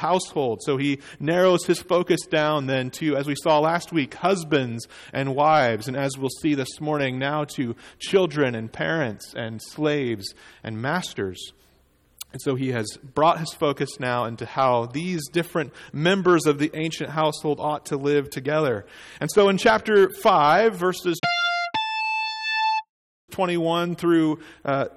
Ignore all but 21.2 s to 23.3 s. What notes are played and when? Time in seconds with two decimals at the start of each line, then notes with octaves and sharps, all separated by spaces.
21.24 F5
21.75 A5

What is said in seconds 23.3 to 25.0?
21 through, uh,